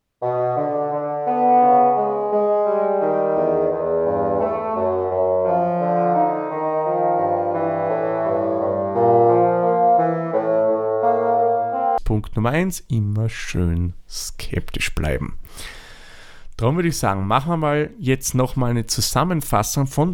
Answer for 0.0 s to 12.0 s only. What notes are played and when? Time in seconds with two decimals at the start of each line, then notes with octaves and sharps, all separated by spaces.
0.23 B2
0.57 D3
0.93 D3
1.27 B3
1.61 C#3
1.97 G#3
2.32 G#3
2.66 G3
3.01 D#3
3.36 E2
3.71 E2
4.06 G2
4.41 A3
4.75 F#2
5.11 F#2
5.45 F3
5.80 D3
6.15 D#4
6.50 D#3
6.85 F3
7.19 G2
7.55 E3
7.90 A2
8.24 G2
8.60 G2
8.94 A#2
9.28 F3
9.63 A#3
9.98 E3
10.33 A2
10.68 A2
11.03 A#3
11.38 A#3
11.73 C4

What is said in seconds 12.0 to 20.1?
Punkt Nummer eins, immer schön skeptisch bleiben. Darum würde ich sagen, machen wir mal jetzt nochmal eine Zusammenfassung von